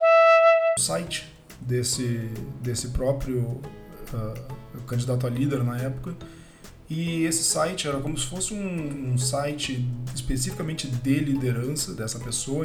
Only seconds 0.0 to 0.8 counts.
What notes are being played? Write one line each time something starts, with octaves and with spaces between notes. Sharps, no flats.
E5